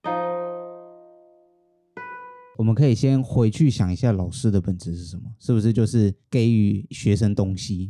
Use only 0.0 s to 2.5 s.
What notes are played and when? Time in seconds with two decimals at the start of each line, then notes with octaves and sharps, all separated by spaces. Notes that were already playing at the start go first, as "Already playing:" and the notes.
0.04 F3 D#4 D#5
1.97 B4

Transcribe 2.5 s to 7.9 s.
我们可以先回去想一下，老师的本质是什么？是不是就是给予学生东西？